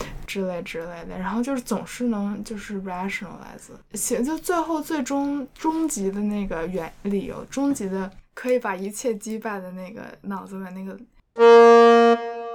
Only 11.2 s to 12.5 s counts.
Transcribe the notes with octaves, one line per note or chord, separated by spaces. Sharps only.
A#3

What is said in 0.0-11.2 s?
之类之类的，然后就是总是能就是 rationalize，行，就最后最终终极的那个原理由，终极的可以把一切击败的那个脑子的那个。